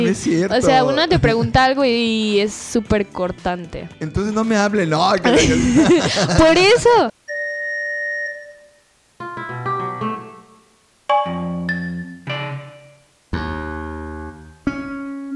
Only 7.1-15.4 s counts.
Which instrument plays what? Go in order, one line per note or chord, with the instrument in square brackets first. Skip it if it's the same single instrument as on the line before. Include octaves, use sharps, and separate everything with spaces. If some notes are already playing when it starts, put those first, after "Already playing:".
[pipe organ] D5 A#6
[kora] F4
E4
B2
G4
F#3
A3
[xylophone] D5 G#5 C#6
[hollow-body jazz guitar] F2
[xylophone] A6
[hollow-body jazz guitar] C#3 D5
[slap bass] D#2
C#4